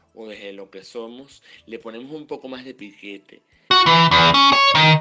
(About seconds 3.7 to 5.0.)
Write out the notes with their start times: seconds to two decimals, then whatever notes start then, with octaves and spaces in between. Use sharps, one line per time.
3.71 F#4
3.86 E3
4.11 E2
4.34 C#4
4.53 C#5
4.75 D#3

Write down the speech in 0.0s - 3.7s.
o desde lo que somos, le ponemos un poco más de piquete